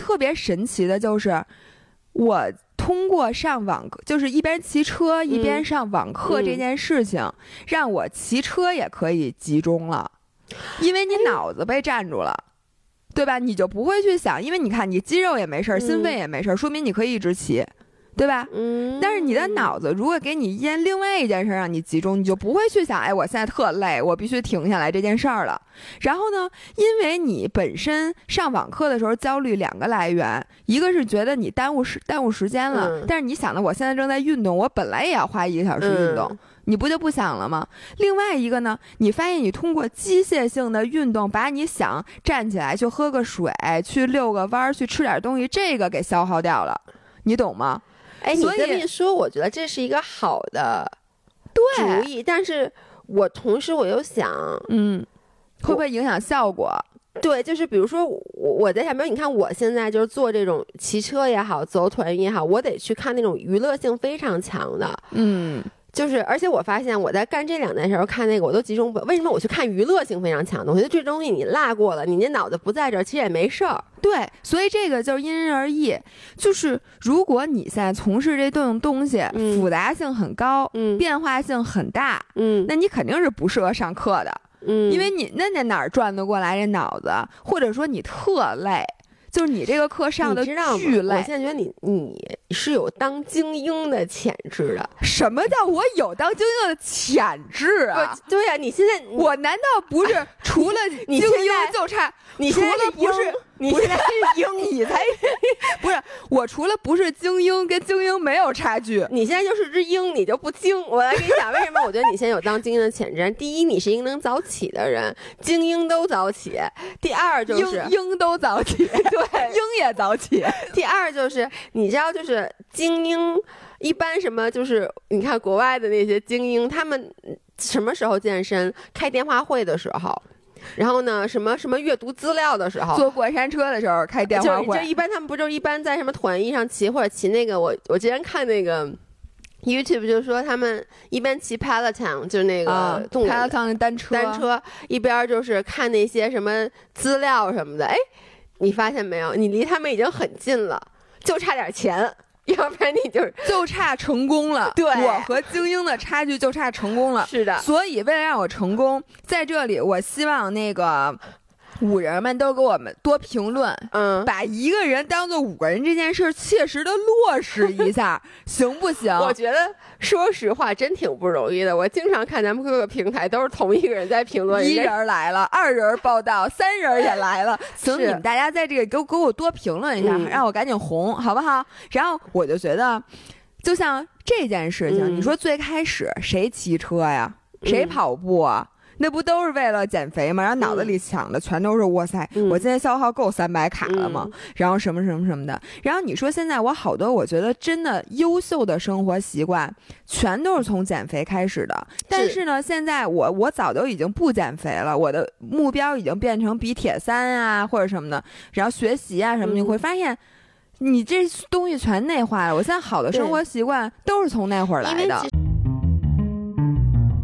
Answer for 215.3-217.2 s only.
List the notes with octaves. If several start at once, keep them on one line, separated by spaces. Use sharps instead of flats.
D#2
G#1
C3
E2
D2
G#3
D3
B1
A#2
E1